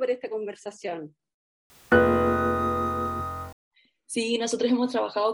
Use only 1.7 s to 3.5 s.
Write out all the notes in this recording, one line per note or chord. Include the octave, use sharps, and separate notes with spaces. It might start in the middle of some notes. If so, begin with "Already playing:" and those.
F1 A#3 F4 G#4 B4 D#6 F#6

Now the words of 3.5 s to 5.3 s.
Sí, nosotros hemos trabajado